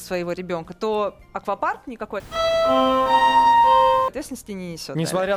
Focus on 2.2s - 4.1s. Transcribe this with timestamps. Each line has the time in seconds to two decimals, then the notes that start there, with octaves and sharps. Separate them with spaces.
2.32 E5
2.67 C4
3.08 A#5
3.64 C5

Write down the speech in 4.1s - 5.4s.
ответственности не несет. Несмотря